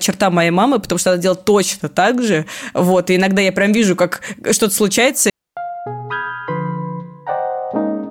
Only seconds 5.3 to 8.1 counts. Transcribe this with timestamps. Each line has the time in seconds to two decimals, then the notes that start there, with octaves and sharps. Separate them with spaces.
5.57 F5
5.86 B2 G#4
6.10 B5 D#6 F6 G6 G#6
6.48 D3 F3 B4 B5 C6
7.27 C5 D5 D#5 F#5 G5 A#5
7.74 G#3 A#3 C#4 D#4